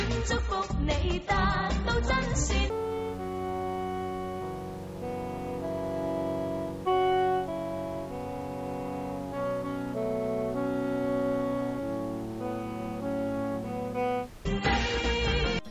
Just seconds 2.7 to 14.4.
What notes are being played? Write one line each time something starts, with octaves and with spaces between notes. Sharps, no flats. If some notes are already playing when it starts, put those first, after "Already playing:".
Already playing: F#2 F#3 A4
F#4
F#2 C#3 E3
B3
E4
F#2 C#3 F#3 F#4
E4
B3
B2 F#3 C#4
C#4
A3
C#4
A2 F#3
B3
C#4
B3
B3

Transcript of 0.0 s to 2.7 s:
祝福你，达到真善